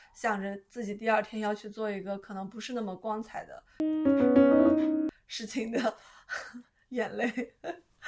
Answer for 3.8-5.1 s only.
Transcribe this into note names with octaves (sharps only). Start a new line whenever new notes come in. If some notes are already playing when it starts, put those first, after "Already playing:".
Already playing: D#4
C#4
B3
C#4
D#4
E4
D#4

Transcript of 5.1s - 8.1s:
事情的眼泪。